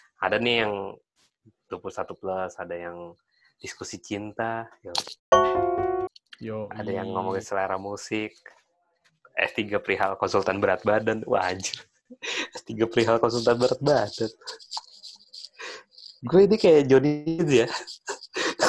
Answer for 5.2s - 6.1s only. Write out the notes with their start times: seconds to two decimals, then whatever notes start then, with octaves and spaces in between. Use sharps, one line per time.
5.32 F#4 C5 E5 A5 C#6
5.55 F4
5.78 F#4